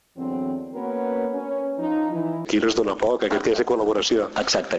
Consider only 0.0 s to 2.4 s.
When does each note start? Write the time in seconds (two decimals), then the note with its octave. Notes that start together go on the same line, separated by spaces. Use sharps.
0.17 E2 D3 F#3 C4
0.74 A#3 B3 C#4 F#4 A#4 B4
1.33 C#4
1.79 F3 D#4
2.11 E3 E4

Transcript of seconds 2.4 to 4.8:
aquí es dona poc, aquest que és de col·laboració. Exacte,